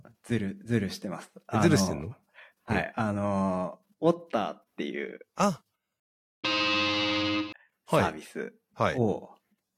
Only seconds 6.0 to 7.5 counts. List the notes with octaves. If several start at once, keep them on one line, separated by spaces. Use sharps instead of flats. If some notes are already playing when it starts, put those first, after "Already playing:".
D#4 C5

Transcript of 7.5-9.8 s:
サはい。ービスはい。を、うん